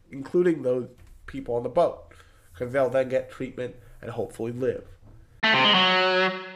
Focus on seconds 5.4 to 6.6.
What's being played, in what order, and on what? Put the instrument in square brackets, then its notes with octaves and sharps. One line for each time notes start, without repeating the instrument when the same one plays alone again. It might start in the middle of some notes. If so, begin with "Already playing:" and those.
[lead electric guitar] A3
C3
G#3
F#3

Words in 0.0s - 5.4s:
including those people on the boat because they'll then get treatment and hopefully live.